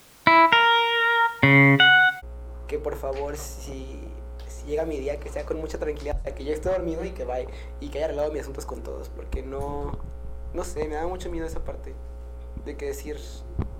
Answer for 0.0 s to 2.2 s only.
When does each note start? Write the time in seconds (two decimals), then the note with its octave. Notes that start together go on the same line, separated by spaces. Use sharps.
0.27 E4
0.53 A#4
1.43 C#3
1.80 F#5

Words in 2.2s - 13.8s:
que por favor, si, si llega mi día, que sea con mucha tranquilidad, que yo esté dormido y que vaya, y que haya arreglado mis asuntos con todos, porque no, no sé, me da mucho miedo esa parte de que decir,